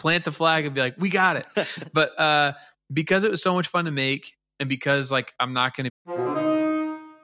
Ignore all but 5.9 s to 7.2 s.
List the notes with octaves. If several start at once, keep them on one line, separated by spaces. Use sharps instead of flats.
F3
B2
D3
D#4